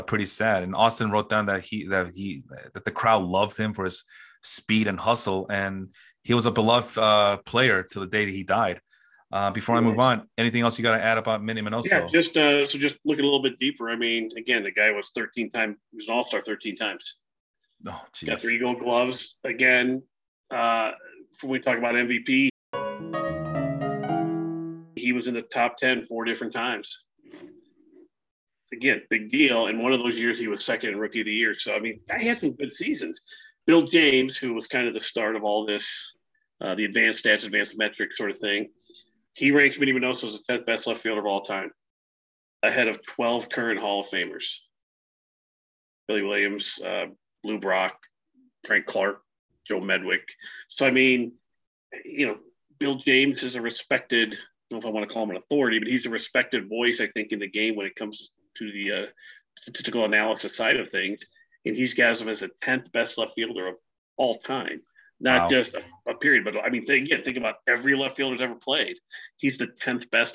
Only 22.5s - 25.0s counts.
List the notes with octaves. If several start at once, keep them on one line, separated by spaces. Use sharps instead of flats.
G#3 B4 C#5
E3
C#5 D#5
D#2
D#5
C#3 D5 E5
G#3 D#5 F5
F#5
E3 F5 G5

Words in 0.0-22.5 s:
pretty sad. And Austin wrote down that he that he that the crowd loved him for his speed and hustle, and he was a beloved uh, player till the day that he died. Uh, before I move on, anything else you got to add about Minnie Minoso? Yeah, just uh, so just looking a little bit deeper. I mean, again, the guy was 13 times, he was an All Star 13 times. Oh, geez. Got three Gold Gloves again. Uh, when we talk about MVP,